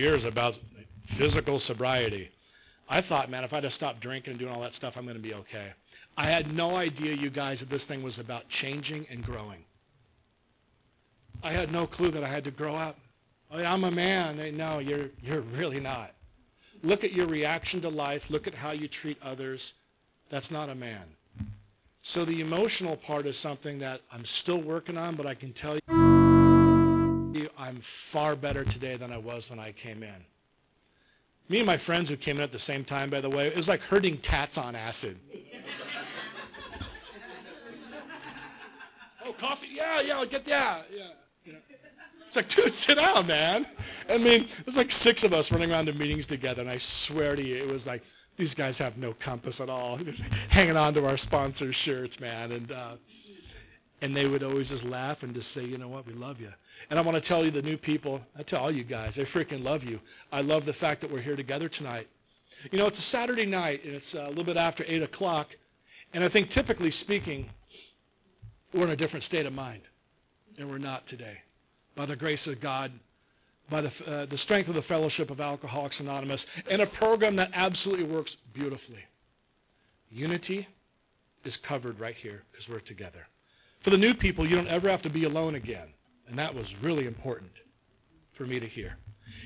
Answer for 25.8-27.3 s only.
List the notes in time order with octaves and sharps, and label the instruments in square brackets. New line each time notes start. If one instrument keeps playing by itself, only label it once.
[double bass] F#1 E4